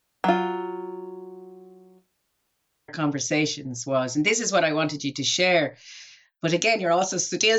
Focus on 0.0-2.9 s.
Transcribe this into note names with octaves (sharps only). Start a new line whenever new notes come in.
F#3 F4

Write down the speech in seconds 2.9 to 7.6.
conversations was, and this is what I wanted you to share, but again, you're also still